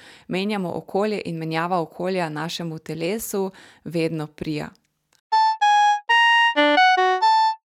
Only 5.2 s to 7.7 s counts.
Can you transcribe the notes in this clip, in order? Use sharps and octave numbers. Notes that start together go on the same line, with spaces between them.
A5
G#5
A#5
D4
F#5
F#4
A5